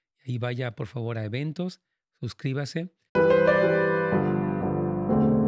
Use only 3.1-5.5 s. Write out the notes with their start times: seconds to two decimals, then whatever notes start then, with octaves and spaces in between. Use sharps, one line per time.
3.15 G2 E3 G3 B4
3.30 C5
3.47 D5
3.62 G2 E3 G3
4.11 G1 G2 D3 F3
4.60 G1 G2 D3 F3
5.09 E1 D2 D3 A3 C4